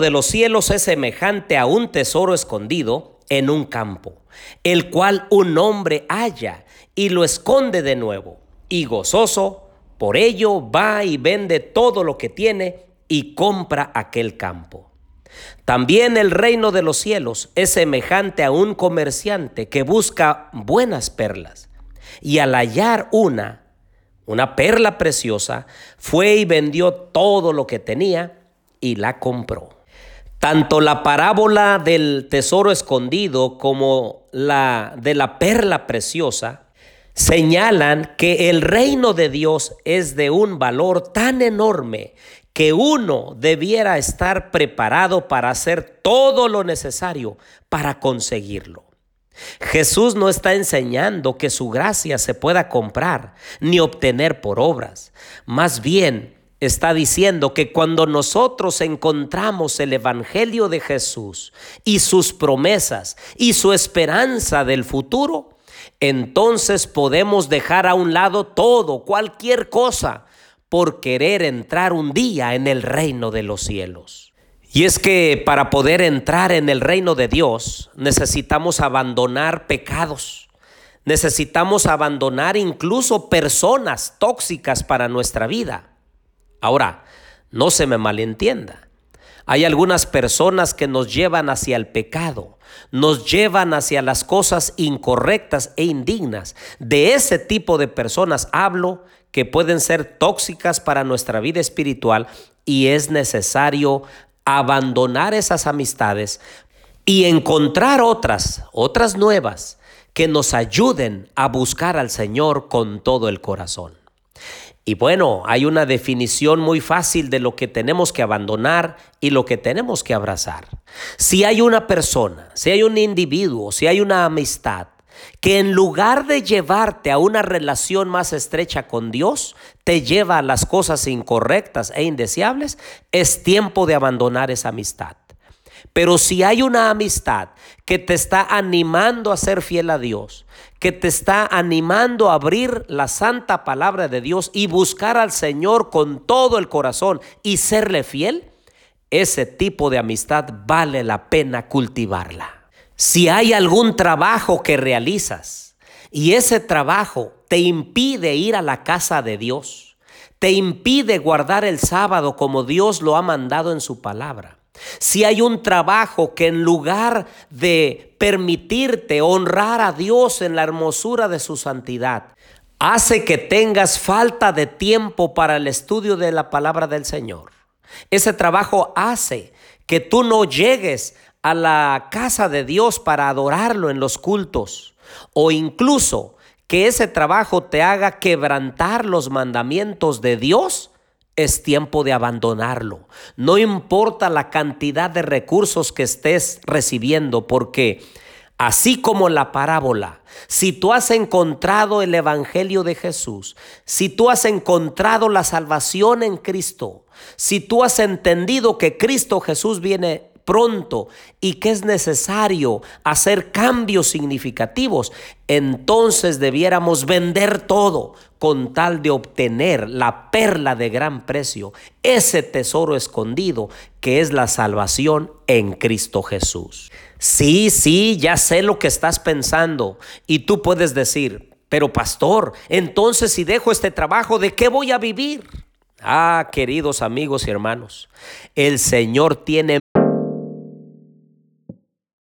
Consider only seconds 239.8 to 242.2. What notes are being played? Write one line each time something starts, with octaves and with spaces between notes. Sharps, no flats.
D#3 G3 A3 A#3 C4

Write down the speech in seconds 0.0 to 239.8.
de los cielos es semejante a un tesoro escondido en un campo, el cual un hombre halla y lo esconde de nuevo, y gozoso, por ello va y vende todo lo que tiene y compra aquel campo. También el reino de los cielos es semejante a un comerciante que busca buenas perlas, y al hallar una, una perla preciosa, fue y vendió todo lo que tenía y la compró. Tanto la parábola del tesoro escondido como la de la perla preciosa señalan que el reino de Dios es de un valor tan enorme que uno debiera estar preparado para hacer todo lo necesario para conseguirlo. Jesús no está enseñando que su gracia se pueda comprar ni obtener por obras. Más bien, está diciendo que cuando nosotros encontramos el Evangelio de Jesús y sus promesas y su esperanza del futuro, entonces podemos dejar a un lado todo, cualquier cosa, por querer entrar un día en el reino de los cielos. Y es que para poder entrar en el reino de Dios necesitamos abandonar pecados. Necesitamos abandonar incluso personas tóxicas para nuestra vida. Ahora, no se me malentienda. Hay algunas personas que nos llevan hacia el pecado, nos llevan hacia las cosas incorrectas e indignas. De ese tipo de personas hablo que pueden ser tóxicas para nuestra vida espiritual y es necesario abandonar esas amistades y encontrar otras, otras nuevas, que nos ayuden a buscar al Señor con todo el corazón. Y bueno, hay una definición muy fácil de lo que tenemos que abandonar y lo que tenemos que abrazar. Si hay una persona, si hay un individuo, si hay una amistad que en lugar de llevarte a una relación más estrecha con Dios, te lleva a las cosas incorrectas e indeseables, es tiempo de abandonar esa amistad. Pero si hay una amistad que te está animando a ser fiel a Dios, que te está animando a abrir la santa palabra de Dios y buscar al Señor con todo el corazón y serle fiel, ese tipo de amistad vale la pena cultivarla. Si hay algún trabajo que realizas y ese trabajo te impide ir a la casa de Dios, te impide guardar el sábado como Dios lo ha mandado en su palabra, si hay un trabajo que en lugar de permitirte honrar a Dios en la hermosura de su santidad, hace que tengas falta de tiempo para el estudio de la palabra del Señor. Ese trabajo hace que tú no llegues a la casa de Dios para adorarlo en los cultos o incluso que ese trabajo te haga quebrantar los mandamientos de Dios es tiempo de abandonarlo. No importa la cantidad de recursos que estés recibiendo, porque así como la parábola, si tú has encontrado el Evangelio de Jesús, si tú has encontrado la salvación en Cristo, si tú has entendido que Cristo Jesús viene pronto y que es necesario hacer cambios significativos, entonces debiéramos vender todo con tal de obtener la perla de gran precio, ese tesoro escondido que es la salvación en Cristo Jesús. Sí, sí, ya sé lo que estás pensando y tú puedes decir, pero pastor, entonces si dejo este trabajo, ¿de qué voy a vivir? Ah, queridos amigos y hermanos, el Señor tiene